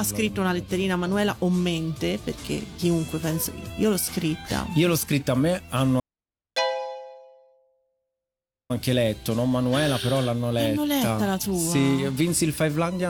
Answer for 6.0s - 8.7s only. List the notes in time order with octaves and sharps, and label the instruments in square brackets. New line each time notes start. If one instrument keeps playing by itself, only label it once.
[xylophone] C5 E5 G#5 B5